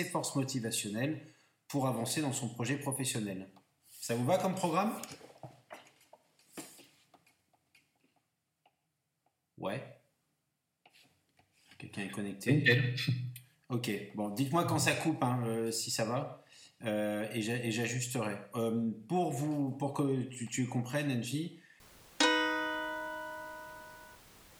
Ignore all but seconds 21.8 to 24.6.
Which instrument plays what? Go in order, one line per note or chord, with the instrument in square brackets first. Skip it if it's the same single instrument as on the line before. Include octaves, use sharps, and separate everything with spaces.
[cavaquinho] D#4 B4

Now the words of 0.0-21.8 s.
forces motivationnelles pour avancer dans son projet professionnel. Ça vous va comme programme? Ouais. Quelqu'un est connecté? Ok, bon, dites-moi quand ça coupe, hein, euh, si ça va, euh, et j'a- et j'ajusterai. Euh, pour, vous, pour que tu, tu comprennes, euh,